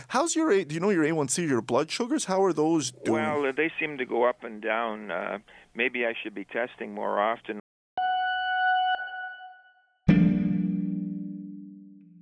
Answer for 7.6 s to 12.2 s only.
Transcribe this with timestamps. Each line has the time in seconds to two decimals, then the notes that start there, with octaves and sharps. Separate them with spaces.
7.97 F#5
10.08 F3 G3 A#3 D4